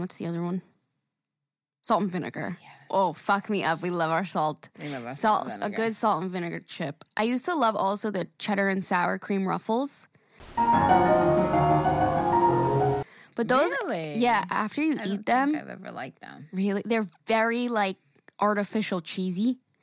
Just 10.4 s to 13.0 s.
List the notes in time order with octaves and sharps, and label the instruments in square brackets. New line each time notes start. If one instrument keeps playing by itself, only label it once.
[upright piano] A#3 A#5
F#2 G#5
F3 F#5
F3 D#5
D#2 D#5
F#3
D#2 F5
D#2
G#1 F#5
G#1 F#5
F3 G#5
F3 A#5
F1
C#3
F#5